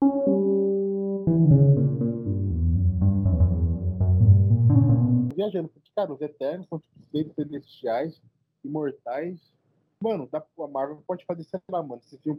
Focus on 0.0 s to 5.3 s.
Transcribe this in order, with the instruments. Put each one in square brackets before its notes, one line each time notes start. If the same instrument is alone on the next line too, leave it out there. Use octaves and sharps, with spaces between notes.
[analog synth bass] C#4
G3
E3
D3
C#3
A#2
A#2
G2
E2
F#2
G2
F#2
E2
F#2
E2
F#2
F#2
A#2
G2
A#2
D3
C#3
A#2
B2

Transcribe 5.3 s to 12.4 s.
viajando, porque, cara, os Eternos são tipo seres celestiais, imortais. Mano, a Marvel pode fazer, sei lá, mano, esse filme